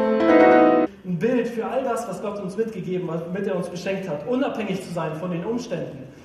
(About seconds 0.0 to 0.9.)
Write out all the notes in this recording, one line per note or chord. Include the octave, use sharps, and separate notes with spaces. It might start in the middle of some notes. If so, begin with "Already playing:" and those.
Already playing: A3 C4
E4
B3 D#4
D#4 F#4
B3 D#4